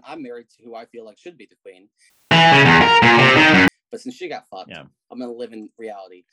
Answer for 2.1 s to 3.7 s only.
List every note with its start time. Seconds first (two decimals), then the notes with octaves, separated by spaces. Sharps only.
2.32 E3
2.52 C#3
2.65 E2
2.82 A#4
3.02 A#2
3.18 C3
3.37 D#3
3.54 F#2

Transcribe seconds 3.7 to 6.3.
but since she got fucked, yeah. I'm gonna live in reality.